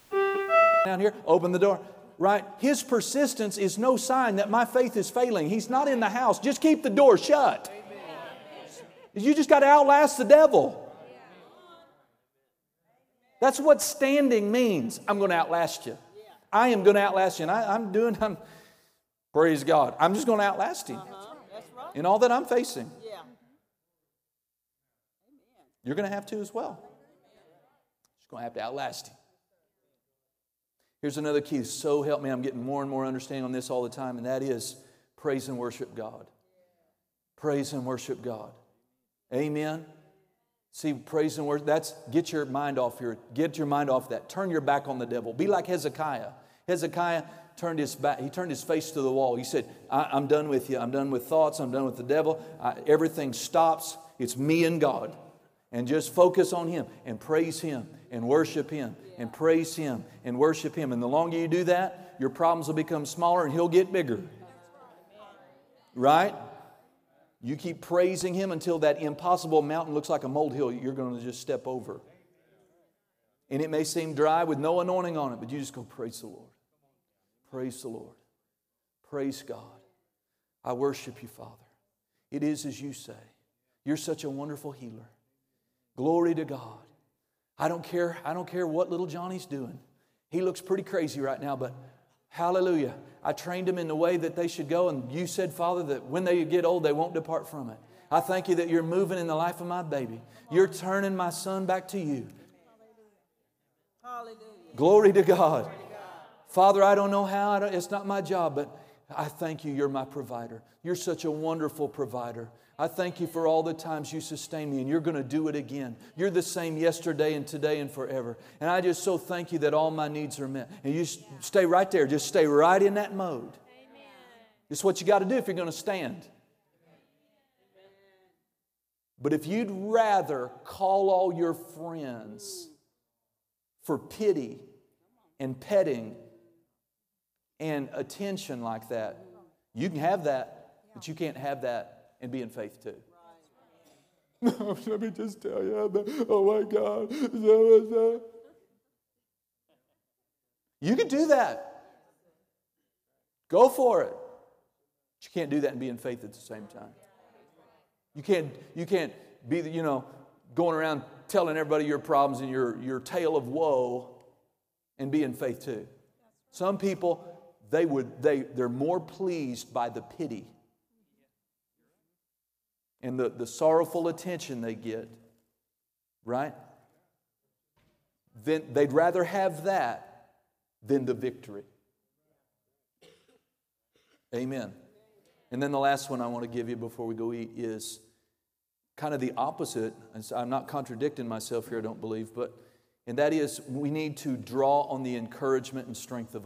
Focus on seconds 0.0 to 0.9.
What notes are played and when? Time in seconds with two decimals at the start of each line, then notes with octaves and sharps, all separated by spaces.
0.12 G4
0.50 E5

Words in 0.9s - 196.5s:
out here? Open the door right? His persistence is no sign that my faith is failing. He's not in the house. Just keep the door shut. You just got to outlast the devil. That's what standing means. I'm going to outlast you. I am going to outlast you. And I, am doing, I'm, praise God. I'm just going to outlast him in all that I'm facing. You're going to have to as well. Just going to have to outlast him. Here's another key. So help me, I'm getting more and more understanding on this all the time, and that is praise and worship God. Praise and worship God. Amen. See, praise and worship, that's get your mind off your, get your mind off that. Turn your back on the devil. Be like Hezekiah. Hezekiah turned his back, he turned his face to the wall. He said, I, am done with you. I'm done with thoughts. I'm done with the devil. I, everything stops. It's me and God. And just focus on him and praise him and worship him and praise Him and worship Him. And the longer you do that, your problems will become smaller and He'll get bigger. Right? You keep praising Him until that impossible mountain looks like a molehill you're going to just step over. And it may seem dry with no anointing on it, but you just go, Praise the Lord. Praise the Lord. Praise God. I worship you, Father. It is as you say. You're such a wonderful healer. Glory to God. I don't care, I don't care what little Johnny's doing. He looks pretty crazy right now, but hallelujah. I trained him in the way that they should go, and you said, Father, that when they get old, they won't depart from it. I thank you that you're moving in the life of my baby. You're turning my son back to you. Hallelujah. Glory to God. Father, I don't know how, don't, it's not my job, but I thank you, you're my provider. You're such a wonderful provider. I thank you for all the times you sustain me, and you're going to do it again. You're the same yesterday and today and forever. And I just so thank you that all my needs are met. And you stay right there, just stay right in that mode. Amen. It's what you got to do if you're going to stand. But if you'd rather call all your friends for pity and petting and attention like that, you can have that, but you can't have that and be in faith too. Let me just tell you, oh my God. You can do that. Go for it. But you can't do that and be in faith at the same time. You can't, you can't be, you know, going around telling everybody your problems and your, your tale of woe and be in faith too. Some people, they would, they, they're more pleased by the pity and the, the sorrowful attention they get, right? Then they'd rather have that than the victory. Amen. And then the last one I want to give you before we go eat is kind of the opposite. I'm not contradicting myself here, I don't believe, but and that is we need to draw on the encouragement and strength of